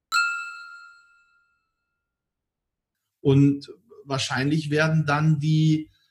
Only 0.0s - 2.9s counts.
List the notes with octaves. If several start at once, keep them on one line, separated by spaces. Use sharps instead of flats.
E6 F6 E7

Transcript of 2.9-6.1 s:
Und wahrscheinlich werden dann die,